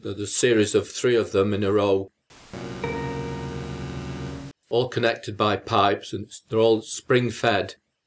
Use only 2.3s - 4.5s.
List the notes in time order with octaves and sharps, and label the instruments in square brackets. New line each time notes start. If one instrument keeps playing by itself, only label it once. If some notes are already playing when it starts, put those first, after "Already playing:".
[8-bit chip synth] C2 F#2 A#2
[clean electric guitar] D#2 C#3 A#4